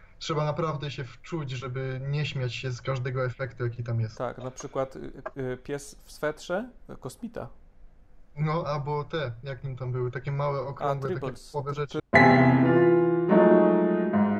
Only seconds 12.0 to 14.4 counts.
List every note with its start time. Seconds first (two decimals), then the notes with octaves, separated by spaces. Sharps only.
12.13 F1 E2 C3 E5 G#5 B6
12.63 E3 F4
13.28 F3 F#3 G#3 A3 D#4
14.13 G#2